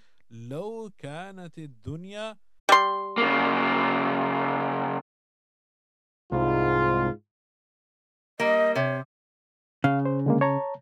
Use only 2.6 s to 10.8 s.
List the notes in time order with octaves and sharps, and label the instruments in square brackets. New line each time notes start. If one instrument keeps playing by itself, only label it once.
[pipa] G3 C6
[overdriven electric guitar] C#3 A#3
[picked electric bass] C2 [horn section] G#2 F4
[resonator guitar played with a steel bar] G3 A#3 [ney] D#5
[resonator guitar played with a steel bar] C3 [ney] C#5
[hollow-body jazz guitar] C#3 [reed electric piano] F5
[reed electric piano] C5
D3 G#3 A#3
C#5 A5 A#5